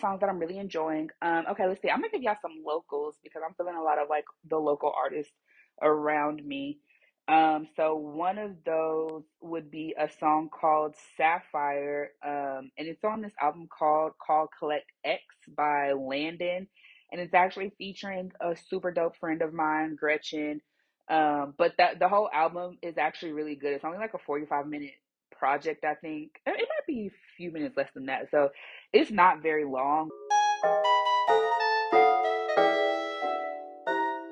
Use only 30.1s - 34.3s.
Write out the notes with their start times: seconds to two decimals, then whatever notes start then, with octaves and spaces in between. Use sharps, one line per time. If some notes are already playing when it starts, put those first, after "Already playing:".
Already playing: F4 G#4 C#5
30.30 G#5
30.62 G#4 B4 D#5 G5 C6
30.84 B5
31.06 B5
31.28 A4 C5 F5 G#5 A#5
31.51 A#5
31.59 A5
31.92 F4 A4 C#5 F5 F#5
32.24 E5
32.48 D#5
32.57 E4 G#4 B4 D5 E5 G5
33.22 D4 F#4 A#4 D5 F#5
33.87 E4 G4 C5 E5 A#5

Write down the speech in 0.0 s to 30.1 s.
songs that I'm really enjoying. Um, okay, let's see. I'm gonna give y'all some locals because I'm feeling a lot of like the local artists around me. Um, so one of those would be a song called Sapphire, um, and it's on this album called Call Collect X by Landon, and it's actually featuring a super dope friend of mine, Gretchen. Um, but that the whole album is actually really good. It's only like a 45 minute project, I think. It might be a few minutes less than that. So it's not very long,